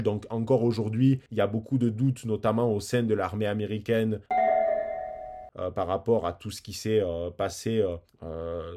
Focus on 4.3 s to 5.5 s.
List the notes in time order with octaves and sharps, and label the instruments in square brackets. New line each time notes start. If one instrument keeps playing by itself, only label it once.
[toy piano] F#5
E5
D#5
D#5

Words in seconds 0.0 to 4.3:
Donc encore aujourd'hui, il y a beaucoup de doutes, notamment au sein de l'armée américaine,